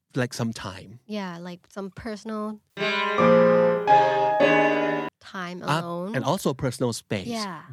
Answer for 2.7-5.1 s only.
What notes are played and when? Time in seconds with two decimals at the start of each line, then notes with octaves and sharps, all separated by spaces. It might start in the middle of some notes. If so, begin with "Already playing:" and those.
2.77 G3 G#3
3.18 A#2 F3 C5 D6
3.87 C3 D#3 D#5 G#5
4.40 D#2 B3 D4 G#4 C#5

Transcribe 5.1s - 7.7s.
time Uh, alone and also personal space Yeah.